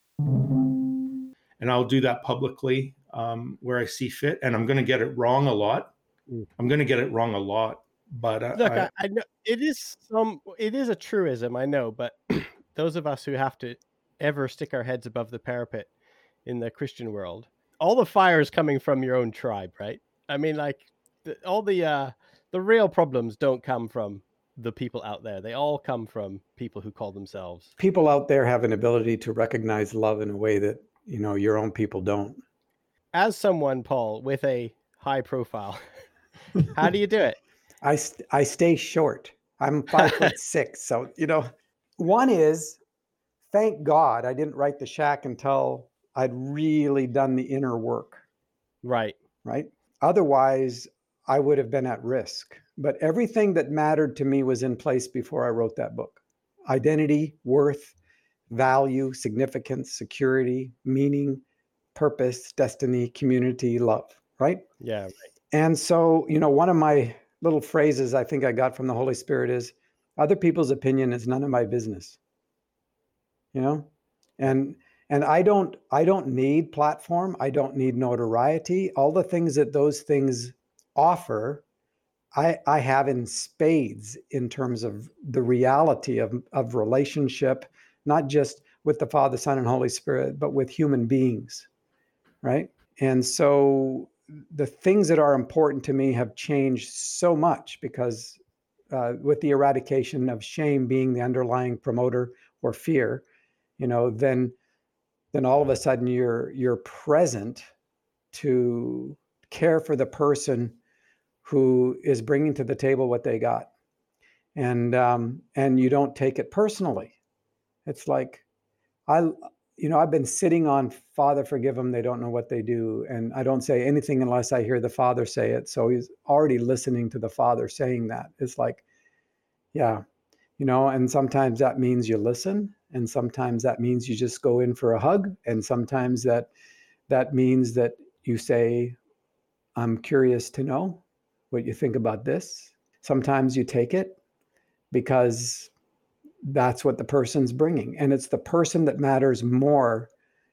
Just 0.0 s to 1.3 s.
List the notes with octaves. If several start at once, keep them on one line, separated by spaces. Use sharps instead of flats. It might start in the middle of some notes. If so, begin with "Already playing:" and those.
D3
C3
G#3
C#3
C4